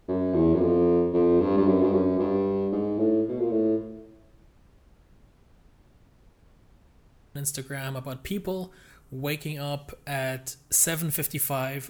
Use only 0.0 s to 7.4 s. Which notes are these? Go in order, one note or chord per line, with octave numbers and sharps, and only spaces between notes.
F#2
E2
F#2
F2
F2
G2
G2
F#2
G2
F#2
G2
G#2
A2
B2
A#2
A2